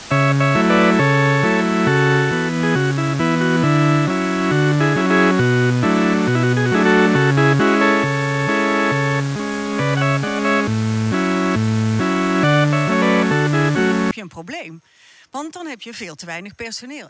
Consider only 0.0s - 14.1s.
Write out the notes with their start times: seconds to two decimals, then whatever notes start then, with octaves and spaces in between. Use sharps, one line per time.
0.11 C#3 C#5 E5
0.40 C#5 E5
0.55 F#3 A3 E4
0.70 B4 D5
0.99 C#3 A4 C#5
1.43 F#3 A3 E4
1.87 C#3 F#4 A4
2.31 E3 B3
2.63 G#4
2.75 C#3 F#4
2.98 E4
3.19 E3 B3 E4
3.41 F#4
3.63 D3 E4
4.07 F#3 C#4 E4
4.51 D3 F#4
4.80 E4 G#4
4.96 F#3 C#4 E4
5.10 E4 G#4
5.39 B2 F#4
5.83 F#3 A3 D4 E4
6.27 B2 F#4
6.35 E4
6.43 F#4
6.57 G#4
6.66 F#4
6.71 F#3 A3 D4 E4 G#4
6.85 F#4 A4
7.15 C#3 F#4 A4
7.37 E4 G#4
7.59 G#3 C#4 E4 F#4
7.81 A4 C#5
8.03 C#3
8.47 G#3 C#4 E4
8.91 C#3
9.36 G#3 C#4
9.79 C#3 B4 D5
9.97 F#5
10.01 C#5 E5
10.23 G#3 C#4 D5 F#5
10.45 C#5 E5
10.67 A2
11.11 F#3 C#4 E4
11.55 A2
11.99 F#3 C#4 E4
12.43 D3 D5 F#5
12.73 C#5 E5
12.87 F#3 A3 C#4 C#5
13.02 B4 D5
13.31 D3 F#4 A4
13.53 E4 G#4
13.75 F#3 A3 C#4 F#4